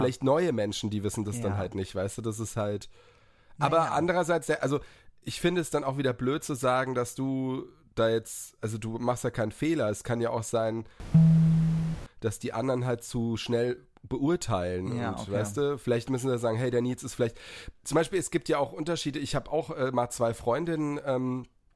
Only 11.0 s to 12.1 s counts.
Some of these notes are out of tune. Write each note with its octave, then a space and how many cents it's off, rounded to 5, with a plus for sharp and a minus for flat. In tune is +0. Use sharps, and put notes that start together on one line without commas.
E3 -35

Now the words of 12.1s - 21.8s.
dass die anderen halt zu schnell beurteilen Ja, und okay. weißt du, vielleicht müssen wir sagen, hey, der Nils ist vielleicht, zum Beispiel, es gibt ja auch Unterschiede. Ich habe auch äh, mal zwei Freundinnen ähm,